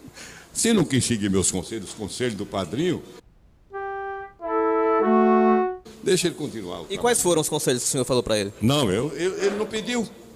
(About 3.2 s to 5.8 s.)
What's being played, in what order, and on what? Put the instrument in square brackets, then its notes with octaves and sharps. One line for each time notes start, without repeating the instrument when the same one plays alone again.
[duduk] G4
[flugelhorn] E4 [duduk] A4
[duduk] A3 [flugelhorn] F#4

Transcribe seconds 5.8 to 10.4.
deixa ele continuar. E quais foram os conselhos que o senhor falou para ele? Não, eu, eu, ele não pediu.